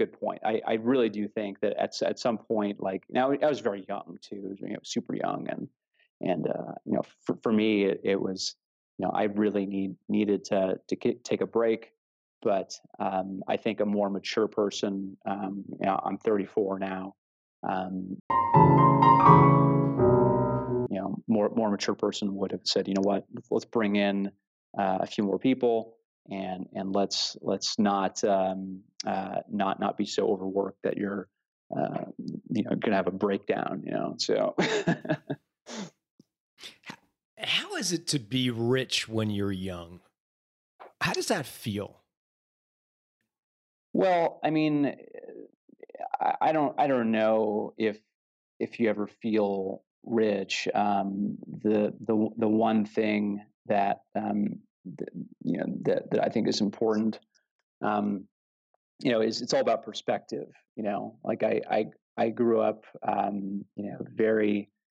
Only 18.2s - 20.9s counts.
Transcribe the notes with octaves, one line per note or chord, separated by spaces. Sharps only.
A#5 C6
D2 C#3 E3 A5 B5
A#5 C6
A#5 C6
D6
D2 C#3 E3 B5 C#6
C2 B2
B2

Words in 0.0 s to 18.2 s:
good point. I, I really do think that at at some point, like now, I was very young too, you know, super young, and and uh, you know, for, for me, it, it, was, you know, I really need needed to to take a break. But um, I think a more mature person, um, you know, I'm 34 now. Um,